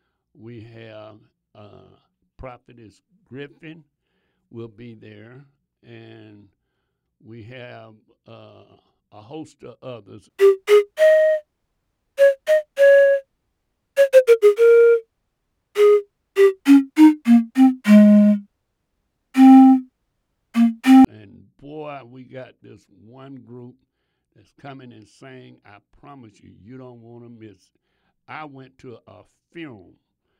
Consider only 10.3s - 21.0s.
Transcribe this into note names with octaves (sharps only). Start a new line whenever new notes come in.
G4
G#4
D#5
C#5
D#5
C#5
C#5
C5
A#4
G#4
A#4
G#4
G4
C#4
D#4
A#3
C4
G#3
C4
A#3
C4